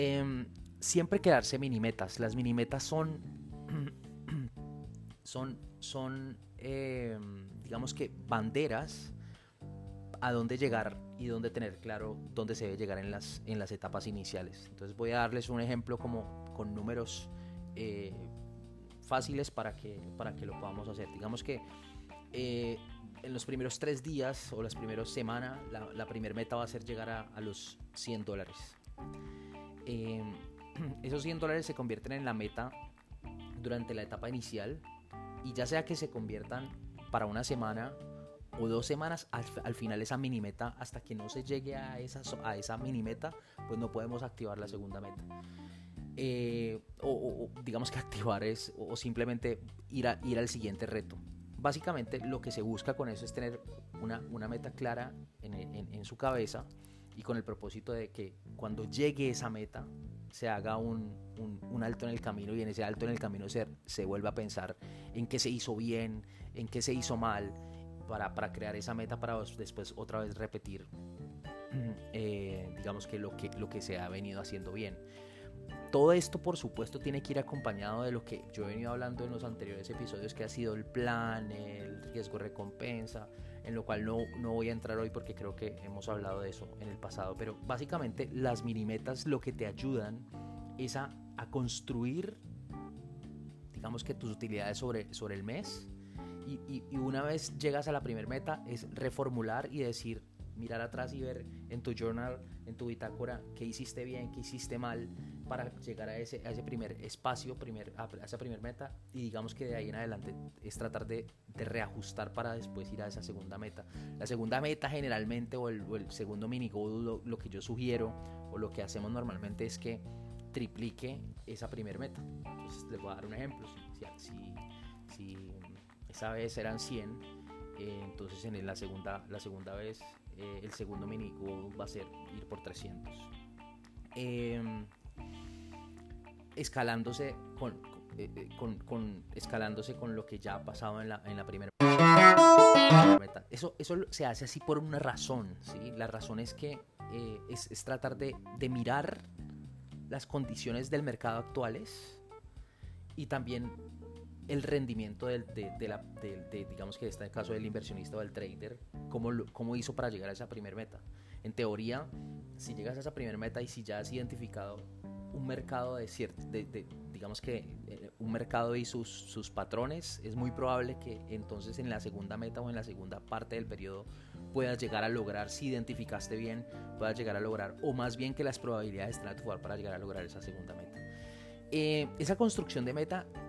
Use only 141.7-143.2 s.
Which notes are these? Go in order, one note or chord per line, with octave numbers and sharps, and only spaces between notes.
C#3
E3
F#3
E4
A4
C#4
D#3
G2